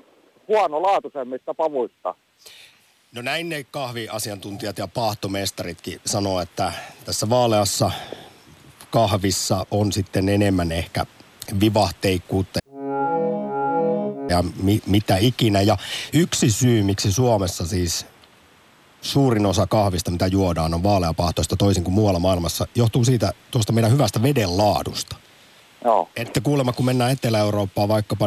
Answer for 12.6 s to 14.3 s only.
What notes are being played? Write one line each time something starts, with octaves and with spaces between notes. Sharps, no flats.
C#3
C#4
E3
G#3
C#3
C#4
E3
G#3
C#3
C#3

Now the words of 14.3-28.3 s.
ja mi- mitä ikinä. Ja yksi syy, miksi Suomessa siis suurin osa kahvista, mitä juodaan, on vaaleapahtoista toisin kuin muualla maailmassa, johtuu siitä tuosta meidän hyvästä veden laadusta. Joo. Että kuulemma, kun mennään Etelä-Eurooppaan vaikkapa,